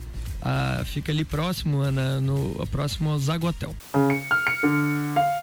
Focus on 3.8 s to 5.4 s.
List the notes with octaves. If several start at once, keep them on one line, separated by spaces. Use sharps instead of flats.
C#3
C#7
F6
C#7
D3
F5